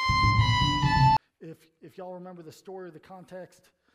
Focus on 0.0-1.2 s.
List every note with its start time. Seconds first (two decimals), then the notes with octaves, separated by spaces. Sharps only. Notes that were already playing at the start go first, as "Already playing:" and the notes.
Already playing: C6
0.09 B2
0.23 A2
0.38 B2 B5
0.61 D3
0.83 B2 A5
0.95 C3